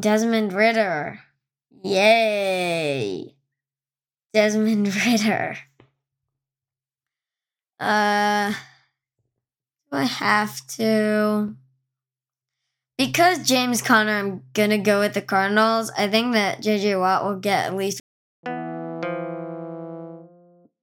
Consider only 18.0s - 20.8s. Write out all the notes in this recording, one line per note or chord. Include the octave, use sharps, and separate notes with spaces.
E3 B3
F3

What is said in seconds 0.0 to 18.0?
Desmond Ridder. Yay. Desmond Ridder. Uh, do I have to? Because James Conner, I'm gonna go with the Cardinals. I think that JJ Watt will get at least